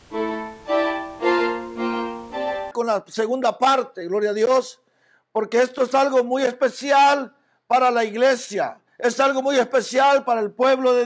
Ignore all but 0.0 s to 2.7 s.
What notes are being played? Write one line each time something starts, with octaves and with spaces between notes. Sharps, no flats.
A3 E4 A4
E4 G4 D5 A5
A#3 F4 C5 F5 A5
A#3 F4 C5 G5
C4 G4 D5 A5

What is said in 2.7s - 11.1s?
con la segunda parte, gloria a Dios, porque esto es algo muy especial para la iglesia, es algo muy especial para el pueblo de